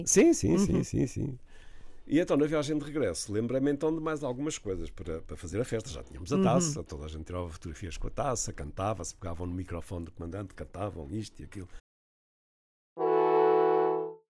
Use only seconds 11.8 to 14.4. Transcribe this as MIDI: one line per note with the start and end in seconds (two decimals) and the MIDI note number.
12.98 14.08 52
12.98 14.08 66
12.98 14.08 69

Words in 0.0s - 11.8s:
Sim, sim, uhum. sim, sim, sim. E então, na viagem de regresso, lembrei-me então de mais algumas coisas para, para fazer a festa. Já tínhamos a uhum. taça, uhum. toda a gente tirava fotografias com a taça, cantava, se pegavam no microfone do comandante, cantavam isto e aquilo.